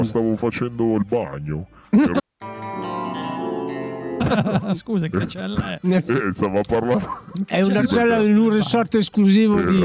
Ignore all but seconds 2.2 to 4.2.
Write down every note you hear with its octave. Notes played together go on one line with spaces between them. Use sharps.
A2 G3
G3
F#3 A#3 D4
F3
C3 E3
D#3
E3
F3 A3 C#4 F#4
C3 A3
C4 F4 G#4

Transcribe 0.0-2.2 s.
ma stavo facendo il bagno.